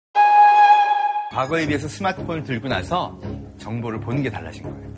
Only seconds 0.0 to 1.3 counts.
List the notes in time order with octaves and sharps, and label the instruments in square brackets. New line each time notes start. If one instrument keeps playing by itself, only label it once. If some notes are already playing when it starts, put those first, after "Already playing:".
[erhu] G#5